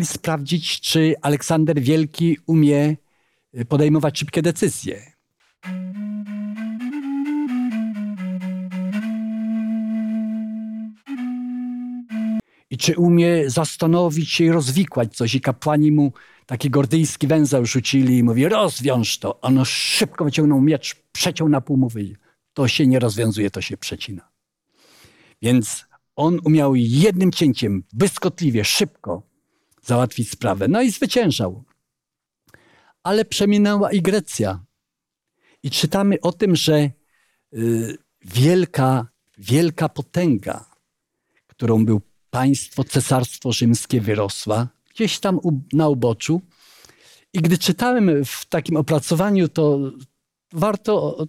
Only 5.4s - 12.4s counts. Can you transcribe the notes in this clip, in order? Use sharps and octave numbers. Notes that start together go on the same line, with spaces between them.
F#3
G#3
G#3
A3
B3
D4
C#4
D4
B3
A3
G#3
F#3
F#3
F#3
G#3
A3
C#4
B3
A3